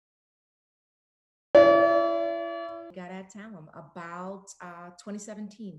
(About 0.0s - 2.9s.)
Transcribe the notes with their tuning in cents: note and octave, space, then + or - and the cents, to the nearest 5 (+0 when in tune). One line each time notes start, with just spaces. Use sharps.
E4 +30 D5 -45